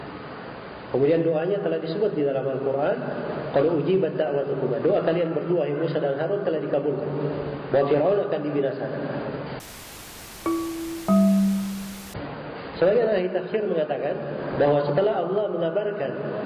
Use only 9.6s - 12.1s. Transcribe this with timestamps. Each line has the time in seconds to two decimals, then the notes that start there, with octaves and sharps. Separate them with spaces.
10.46 E4
11.08 G3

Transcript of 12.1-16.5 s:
Sebagian ahli tafsir mengatakan bahwa setelah Allah mengabarkan